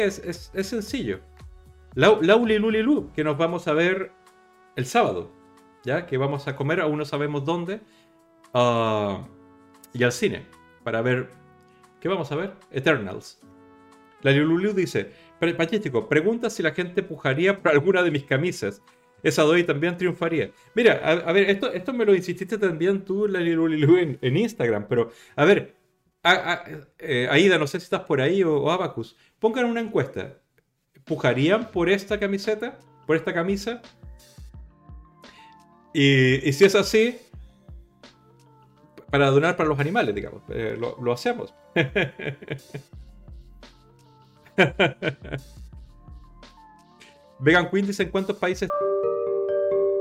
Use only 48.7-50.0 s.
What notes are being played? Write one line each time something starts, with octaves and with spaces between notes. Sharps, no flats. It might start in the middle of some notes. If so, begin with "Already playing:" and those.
Already playing: D5 D6
G4
A#4
G4
D5
G4